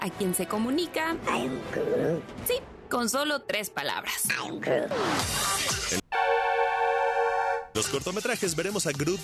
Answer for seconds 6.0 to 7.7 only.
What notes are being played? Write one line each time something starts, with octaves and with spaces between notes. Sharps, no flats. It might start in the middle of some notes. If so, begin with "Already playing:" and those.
A#4 C#5 F#5 G5 A5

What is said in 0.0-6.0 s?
a quien se comunica. Sí, con solo tres palabras. En